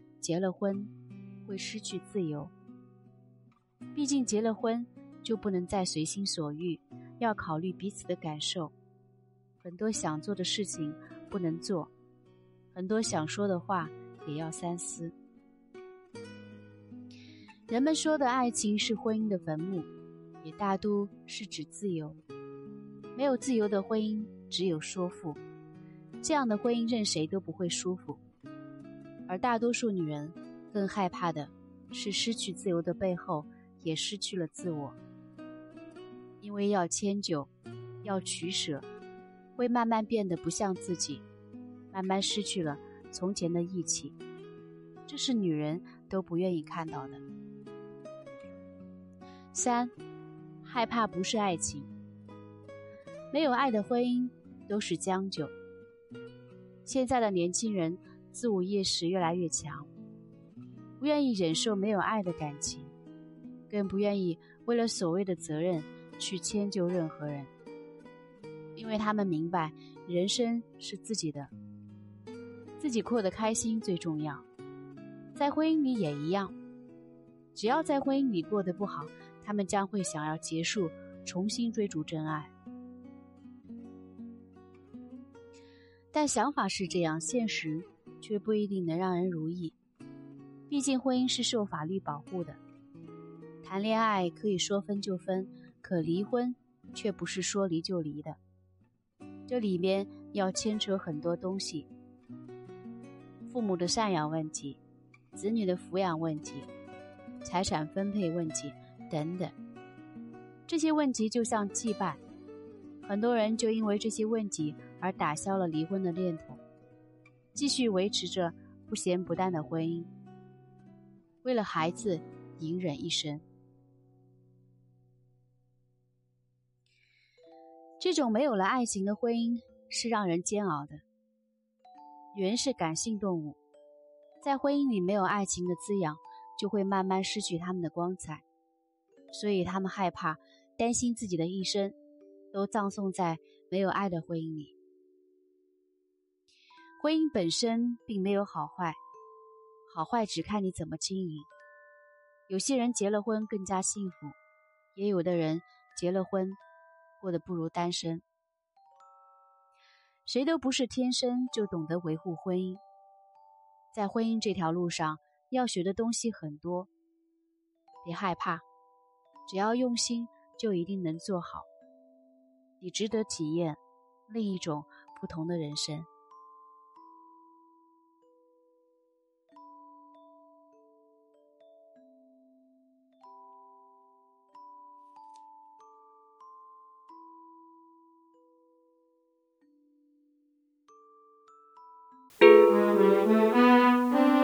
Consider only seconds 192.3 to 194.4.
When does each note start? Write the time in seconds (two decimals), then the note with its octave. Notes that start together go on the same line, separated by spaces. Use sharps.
192.41 A3 F4 G#4 B4
192.70 G#3
192.98 G3
193.27 A3
193.55 B3
194.12 C4 D4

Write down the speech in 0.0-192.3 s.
结了婚会失去自由。毕竟结了婚，就不能再随心所欲，要考虑彼此的感受。很多想做的事情不能做，很多想说的话也要三思。人们说的爱情是婚姻的坟墓，也大多是指自由。没有自由的婚姻，只有说服。这样的婚姻，任谁都不会舒服。而大多数女人更害怕的是失去自由的背后。也失去了自我，因为要迁就，要取舍，会慢慢变得不像自己，慢慢失去了从前的义气，这是女人都不愿意看到的。三，害怕不是爱情，没有爱的婚姻都是将就。现在的年轻人自我意识越来越强，不愿意忍受没有爱的感情。更不愿意为了所谓的责任去迁就任何人，因为他们明白人生是自己的，自己过得开心最重要。在婚姻里也一样，只要在婚姻里过得不好，他们将会想要结束，重新追逐真爱。但想法是这样，现实却不一定能让人如意。毕竟婚姻是受法律保护的。谈恋爱可以说分就分，可离婚却不是说离就离的。这里面要牵扯很多东西：父母的赡养问题、子女的抚养问题、财产分配问题等等。这些问题就像羁绊，很多人就因为这些问题而打消了离婚的念头，继续维持着不咸不淡的婚姻，为了孩子隐忍一生。这种没有了爱情的婚姻是让人煎熬的。女人是感性动物，在婚姻里没有爱情的滋养，就会慢慢失去他们的光彩。所以他们害怕、担心自己的一生都葬送在没有爱的婚姻里。婚姻本身并没有好坏，好坏只看你怎么经营。有些人结了婚更加幸福，也有的人结了婚，过得不如单身。谁都不是天生就懂得维护婚姻，在婚姻这条路上要学的东西很多，别害怕，只要用心，就一定能做好。你值得体验另一种不同的人生。